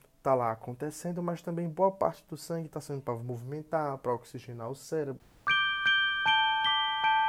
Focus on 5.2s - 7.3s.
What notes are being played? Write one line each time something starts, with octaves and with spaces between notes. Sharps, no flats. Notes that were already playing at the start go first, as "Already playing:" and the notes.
D6 G6 D7 G7
G6 D7 G7
A5 G6 D7 G7
D6 B6 G7
A5 G6 D7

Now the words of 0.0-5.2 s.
está lá acontecendo, mas também boa parte do sangue está sendo para movimentar, para oxigenar o cérebro,